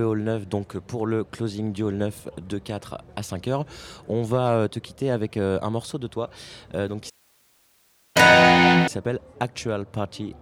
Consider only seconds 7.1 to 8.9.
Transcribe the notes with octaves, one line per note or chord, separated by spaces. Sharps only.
F2 B4 D#5 F#5 A#5